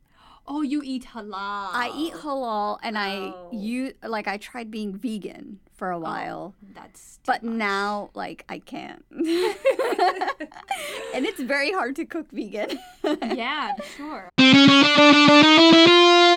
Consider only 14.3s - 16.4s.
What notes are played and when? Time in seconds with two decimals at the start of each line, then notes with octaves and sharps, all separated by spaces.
14.39 C4
14.53 C#4
14.68 C#4
14.83 D4
14.98 D4
15.13 D4
15.28 D4
15.43 D#4
15.58 E4
15.73 E4
15.87 F4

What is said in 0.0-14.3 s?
Oh, you eat halal. I eat halal and Oh. I you like I tried being vegan for a oh, while. Oh, that's but much. now like I can't. and it's very hard to cook vegan. yeah, I'm sure.